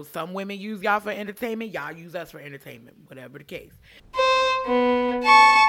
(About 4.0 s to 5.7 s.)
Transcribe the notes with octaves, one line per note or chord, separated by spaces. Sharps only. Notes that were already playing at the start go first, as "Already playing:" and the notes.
C5
B3
A5 C#6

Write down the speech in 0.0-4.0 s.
Some women use y'all for entertainment, y'all use us for entertainment, whatever the case.